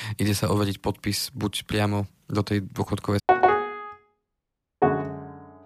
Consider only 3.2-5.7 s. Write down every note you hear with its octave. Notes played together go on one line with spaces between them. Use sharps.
F#4
F#4
G#4
F#2 D3 G#3 F#4